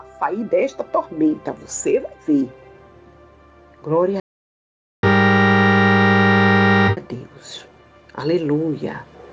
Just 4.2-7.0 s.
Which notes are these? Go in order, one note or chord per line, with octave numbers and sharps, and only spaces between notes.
G#2 G3 A#4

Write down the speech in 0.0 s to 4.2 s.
sair desta tormenta, você vai ver Glória